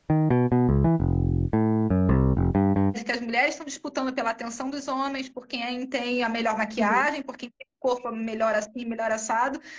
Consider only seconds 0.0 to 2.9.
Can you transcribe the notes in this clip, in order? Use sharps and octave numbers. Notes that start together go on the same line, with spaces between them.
D#3
B2
B2
C#2
E3
F1
A2
F#2
C2
F1
G2
G2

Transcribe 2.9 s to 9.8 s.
De que as mulheres estão disputando pela atenção dos homens, por quem tem a melhor maquiagem, uhum. por quem tem o corpo melhor assim, melhor assado.